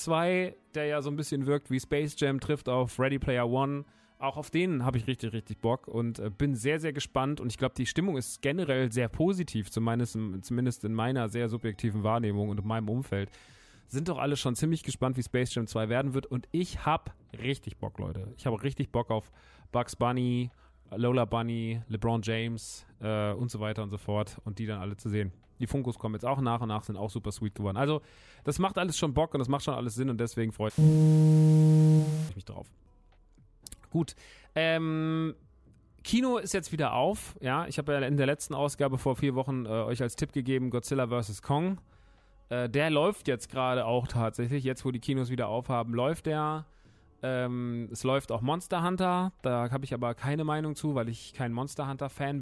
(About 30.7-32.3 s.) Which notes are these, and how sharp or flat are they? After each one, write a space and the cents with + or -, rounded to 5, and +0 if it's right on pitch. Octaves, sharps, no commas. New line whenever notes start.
D#3 +0